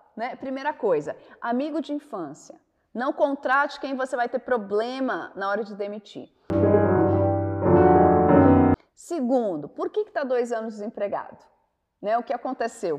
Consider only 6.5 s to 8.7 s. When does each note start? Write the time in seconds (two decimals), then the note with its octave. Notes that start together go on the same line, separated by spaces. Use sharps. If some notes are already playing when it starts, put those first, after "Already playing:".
Already playing: G2 E3
6.63 G#3 G#4
6.74 G#3 G#4
6.85 F#3 F#4
6.96 G2 E3
7.12 G3 G4
7.62 F2 D3 F#3 F4
7.76 F#4
7.86 G4
7.95 G#3 G#4
8.12 A3 A4
8.28 F#2 D#3 F#3 A#3 A#4
8.45 B3 B4